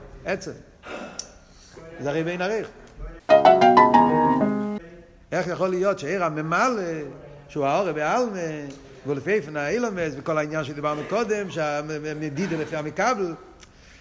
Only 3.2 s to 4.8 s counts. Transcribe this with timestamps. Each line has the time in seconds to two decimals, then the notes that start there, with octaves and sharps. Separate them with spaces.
3.29 C#2 D#5 F5
3.45 F#3 E5 F#5
3.61 B2 F5 G5
3.77 C#2 A5 B5
3.94 E2 G#5 A#5
4.09 D#3
4.25 C3
4.41 G#3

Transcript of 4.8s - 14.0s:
איך יכול להיות שעיר הממלא, שהוא האורה בעלמה, ולפי איפן האילומס, וכל העניין שדיברנו קודם, שהמדידה לפי המקבל,